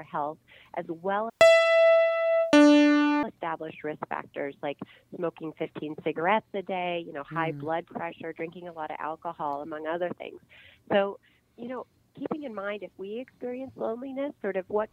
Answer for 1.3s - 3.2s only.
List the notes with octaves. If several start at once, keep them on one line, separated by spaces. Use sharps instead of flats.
E5
D4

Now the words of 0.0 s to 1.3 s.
health as well